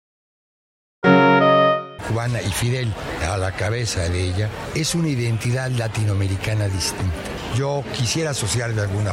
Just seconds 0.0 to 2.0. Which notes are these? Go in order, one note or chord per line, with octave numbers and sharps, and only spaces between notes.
C#3 F#3 A#4
D#5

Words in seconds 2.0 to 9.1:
cubana y Fidel a la cabeza de ella es una identidad latinoamericana distinta. Yo quisiera asociar de alguna